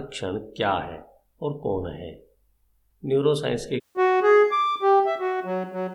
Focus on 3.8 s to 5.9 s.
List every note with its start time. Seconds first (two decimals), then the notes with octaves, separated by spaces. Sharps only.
3.97 F#4
4.23 G#4
4.51 D6
4.82 G4
5.06 E5
5.20 F#4
5.45 F#3
5.72 F#3